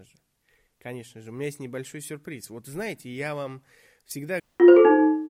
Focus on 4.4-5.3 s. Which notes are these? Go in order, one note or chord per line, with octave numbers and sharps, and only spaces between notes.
F4
C5
A4
D#4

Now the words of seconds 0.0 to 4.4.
же, конечно же, у меня есть небольшой сюрприз. Вот знаете, я вам всегда